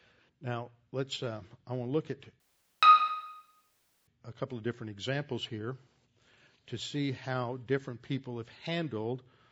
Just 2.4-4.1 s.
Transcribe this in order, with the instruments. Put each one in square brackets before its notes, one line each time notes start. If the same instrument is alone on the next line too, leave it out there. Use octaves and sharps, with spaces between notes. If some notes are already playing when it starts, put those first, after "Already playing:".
[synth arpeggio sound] D#6